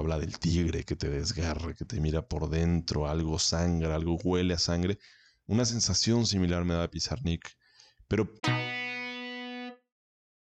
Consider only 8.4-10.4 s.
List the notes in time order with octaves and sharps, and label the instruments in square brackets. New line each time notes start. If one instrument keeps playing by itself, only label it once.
[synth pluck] B2 D#4 [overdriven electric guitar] B3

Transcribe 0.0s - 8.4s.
habla del tigre que te desgarra, que te mira por dentro, algo sangra, algo huele a sangre. Una sensación similar me da Pizarnik, pero